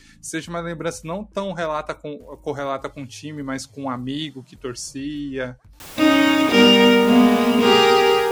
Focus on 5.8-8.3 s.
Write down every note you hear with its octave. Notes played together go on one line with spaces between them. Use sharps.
C#4 D#4
G3 B3 A#4
G#3 A#3 B3
G4 G#4 A#4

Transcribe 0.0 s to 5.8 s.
seja uma lembrança não tão relata com, correlata com o time, mas com um amigo que torcia,